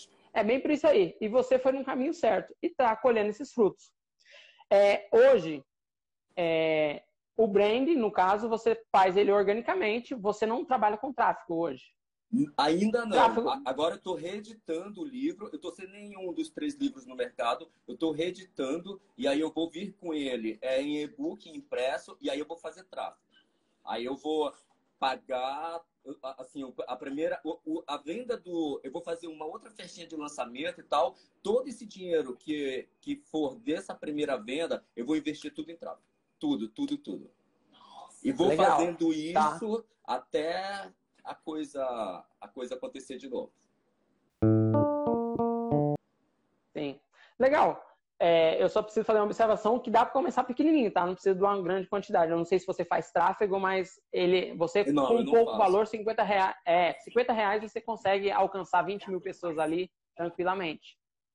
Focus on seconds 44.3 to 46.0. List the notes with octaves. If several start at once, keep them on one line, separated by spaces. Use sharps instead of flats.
A2
D4
A#3
A#3
D3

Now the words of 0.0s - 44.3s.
É é bem por isso aí. E você foi no caminho certo e está colhendo esses frutos. É, hoje, é, o brand, no caso, você faz ele organicamente, você não trabalha com tráfego hoje. Ainda não. Tráfego. Agora eu estou reeditando o livro. Eu estou sem nenhum dos três livros no mercado. Eu estou reeditando e aí eu vou vir com ele é, em e-book, impresso, e aí eu vou fazer tráfego. Aí eu vou pagar assim a primeira a venda do eu vou fazer uma outra festinha de lançamento e tal todo esse dinheiro que que for dessa primeira venda eu vou investir tudo em tráfego tudo tudo tudo Nossa, e vou Legal. fazendo Tá. isso até a coisa, a coisa acontecer de novo.